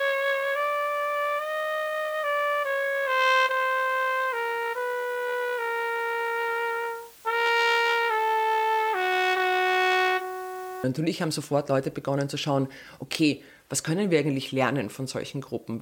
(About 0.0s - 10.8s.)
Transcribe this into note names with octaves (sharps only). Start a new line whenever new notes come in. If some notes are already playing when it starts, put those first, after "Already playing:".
Already playing: C#5
D5
D#5
D5
C#5
C5
C5
A#4
B4
A#4
A#4
A4
F#4
F#4
F#4